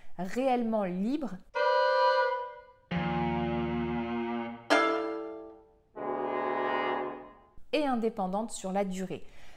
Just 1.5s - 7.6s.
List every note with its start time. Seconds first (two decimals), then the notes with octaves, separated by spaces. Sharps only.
1.55 B4 C5 D5
2.91 D#2 A#2 F3
4.70 G3 E4 A4 F5
5.96 D2 B2 G#3